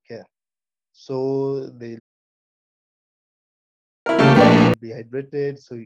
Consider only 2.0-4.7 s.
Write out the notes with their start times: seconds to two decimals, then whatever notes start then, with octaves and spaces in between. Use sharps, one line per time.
4.06 E4 A#4
4.19 A1 C#3 A3 A#3 G4 A4
4.36 A#1 A#2 A3 G4 B4 D5